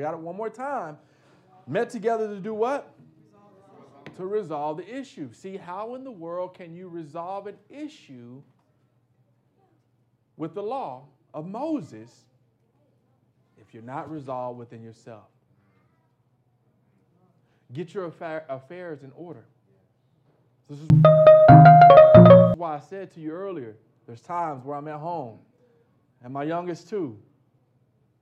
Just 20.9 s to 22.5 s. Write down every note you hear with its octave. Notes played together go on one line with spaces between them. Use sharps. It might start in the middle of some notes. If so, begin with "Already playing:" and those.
Already playing: C3 D#3
D#5
D#5
C3 D#3 F5
F5
F5
C#5
D#5
A#2 F3 D#5
D#5
C#5